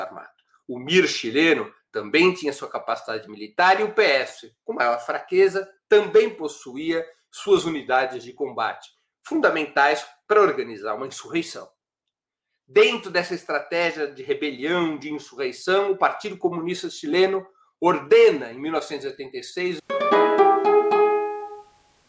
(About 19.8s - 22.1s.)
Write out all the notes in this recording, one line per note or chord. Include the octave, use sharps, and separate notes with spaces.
C#5
D5
D#4 E4 G#4 B4 D#5
G4 G5
G#4 G#5
G#4 G#5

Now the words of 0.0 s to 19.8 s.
armado. O MIR chileno também tinha sua capacidade militar e o PS, com maior fraqueza, também possuía suas unidades de combate, fundamentais para organizar uma insurreição. Dentro dessa estratégia de rebelião, de insurreição, o Partido Comunista Chileno ordena, em 1986,